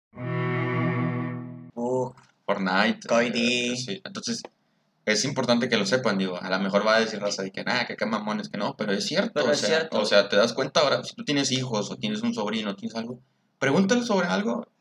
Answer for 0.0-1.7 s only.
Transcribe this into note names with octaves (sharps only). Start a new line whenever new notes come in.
B2 E3